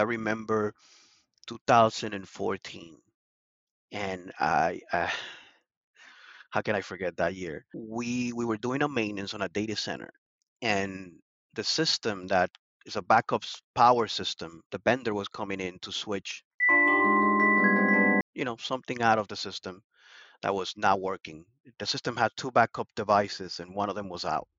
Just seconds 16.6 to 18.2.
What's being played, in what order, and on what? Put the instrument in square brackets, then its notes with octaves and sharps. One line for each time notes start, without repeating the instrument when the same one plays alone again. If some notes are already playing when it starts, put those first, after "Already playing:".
Already playing: [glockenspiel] B6
[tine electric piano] D4 F4 [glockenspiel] C6
[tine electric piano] D#4 G4
[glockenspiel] C6
[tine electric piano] G#3
[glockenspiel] C6
[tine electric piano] G#3
[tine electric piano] G#3 [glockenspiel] B6
[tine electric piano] G3 B3
[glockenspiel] G#6
[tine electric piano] G#3 C4
[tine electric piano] B3 D4 [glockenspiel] B6